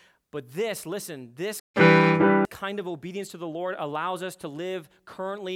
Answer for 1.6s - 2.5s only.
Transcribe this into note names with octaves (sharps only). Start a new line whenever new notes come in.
E3 G3 D4 G4 B4
E3 G3 D4 G4 B4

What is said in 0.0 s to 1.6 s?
But this, listen, this